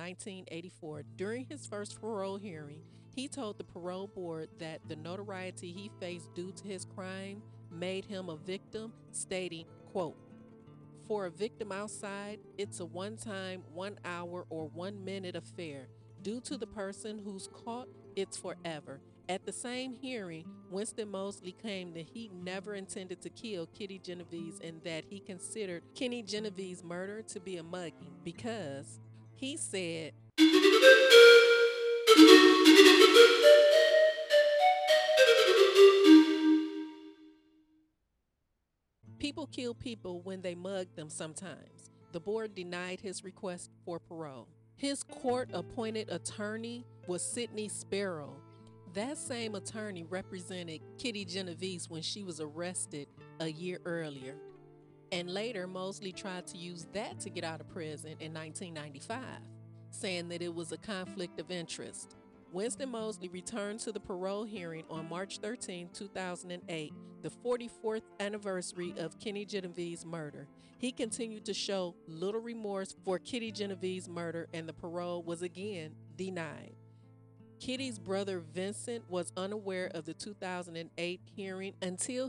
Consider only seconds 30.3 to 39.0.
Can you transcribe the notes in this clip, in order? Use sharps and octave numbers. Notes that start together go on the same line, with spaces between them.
D#4
F#4
G4
A4
C5
A#4
A4
D#4
F#4
D#4
G4
F#4
A4
A#4
D5
D#5
D5
F#5
D#5
C5
A#4
A4
F#4
G4
G4
D#4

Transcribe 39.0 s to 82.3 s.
people kill people when they mug them sometimes. The board denied his request for parole. His court appointed attorney was Sidney Sparrow. That same attorney represented Kitty Genovese when she was arrested a year earlier. And later, Moseley tried to use that to get out of prison in 1995, saying that it was a conflict of interest. Winston Moseley returned to the parole hearing on March 13, 2008, the 44th anniversary of Kenny Genovese's murder. He continued to show little remorse for Kitty Genovese's murder, and the parole was again denied. Kitty's brother Vincent was unaware of the 2008 hearing until